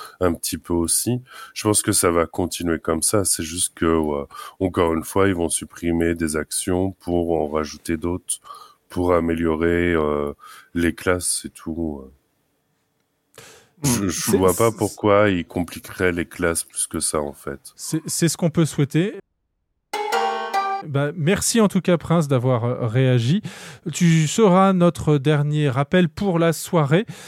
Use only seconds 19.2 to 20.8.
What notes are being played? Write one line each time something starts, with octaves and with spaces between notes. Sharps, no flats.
G#4 A4
A3 A#3 G4 A#4
G4 G5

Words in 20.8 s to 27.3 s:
Bah, merci en tout cas, Prince, d'avoir euh, réagi. Tu seras notre dernier rappel pour la soirée.